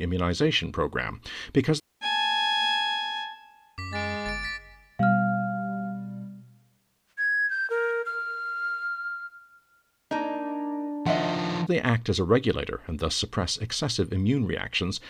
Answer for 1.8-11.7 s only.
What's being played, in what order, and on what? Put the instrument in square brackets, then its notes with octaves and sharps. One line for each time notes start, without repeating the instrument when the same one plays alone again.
[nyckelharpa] G#5 A5
[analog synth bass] F#2 [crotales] D6 B6
[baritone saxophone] G#3 [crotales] A6 D7
[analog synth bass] G1 [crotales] A6 D7
[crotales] A6 B6 D7
[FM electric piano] B2 G3 [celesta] F5 F6
[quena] G#6
G6
A#4
F6
[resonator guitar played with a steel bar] A#3 D#4 [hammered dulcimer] D4 D5
[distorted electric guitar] D#3 F3 [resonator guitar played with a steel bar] D#5 E5 F#5 [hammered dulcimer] C6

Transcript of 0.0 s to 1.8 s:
immunization program because